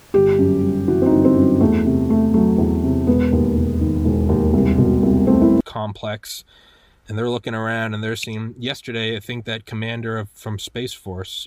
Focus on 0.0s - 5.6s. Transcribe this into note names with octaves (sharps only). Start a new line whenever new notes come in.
G1 G4
F#2
G3
E3 F#4
C4
D#4
G1
C4
F#2
E2 A3
C3
A3
F#3 A3
E2
C3
E1 B3
D#2
E1
D#3
E1
D#2
C2
B2
C2
A3 C4
E4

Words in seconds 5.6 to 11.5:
complex, and they're looking around and they're seeing. Yesterday, I think that commander of, from Space Force.